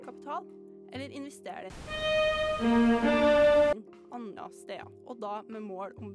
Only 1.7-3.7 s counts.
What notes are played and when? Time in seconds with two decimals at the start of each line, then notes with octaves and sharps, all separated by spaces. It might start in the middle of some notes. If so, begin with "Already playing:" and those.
1.90 D#5
2.61 A#3
3.05 D4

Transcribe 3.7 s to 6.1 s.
den andre steder, og da med mål om å